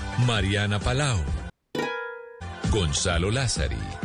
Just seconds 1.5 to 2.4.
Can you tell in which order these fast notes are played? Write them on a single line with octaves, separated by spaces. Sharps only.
B4 A#4 G#5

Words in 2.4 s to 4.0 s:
Gonzalo Lázari,